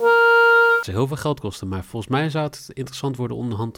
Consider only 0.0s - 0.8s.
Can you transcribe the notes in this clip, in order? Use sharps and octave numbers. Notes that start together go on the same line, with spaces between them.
A#4